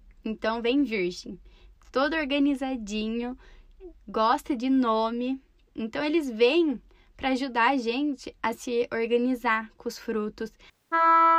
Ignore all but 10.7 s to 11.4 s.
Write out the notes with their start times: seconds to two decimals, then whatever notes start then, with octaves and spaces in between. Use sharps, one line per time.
10.93 E4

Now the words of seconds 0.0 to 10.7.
Então vem virgem, todo organizadinho, gosta de nome. Então eles vêm para ajudar a gente a se organizar com os frutos,